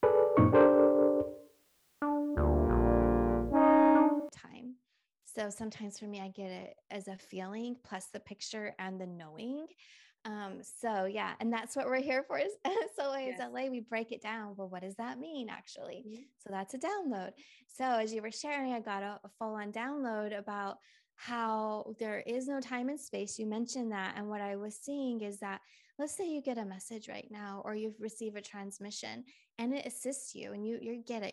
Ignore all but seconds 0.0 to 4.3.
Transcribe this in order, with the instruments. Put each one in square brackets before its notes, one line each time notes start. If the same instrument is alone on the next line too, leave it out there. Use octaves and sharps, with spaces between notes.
[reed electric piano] G#4 A4 B4 D5
F#2 A#2 C4 D#4 C#6
D4 G4 A4 A#4 C5 D5
[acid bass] D4
[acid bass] D2 [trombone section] A#2 D3 G3
[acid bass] A#1
[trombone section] C#4 D#4
[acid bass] D4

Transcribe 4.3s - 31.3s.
time. So sometimes for me, I get it as a feeling plus the picture and the knowing. Um, so yeah, and that's what we're here for. Is so as yes. LA, we break it down. Well, what does that mean actually? Mm-hmm. So that's a download. So as you were sharing, I got a, a full on download about how there is no time and space. You mentioned that. And what I was seeing is that, let's say you get a message right now, or you receive a transmission and it assists you and you, you get it.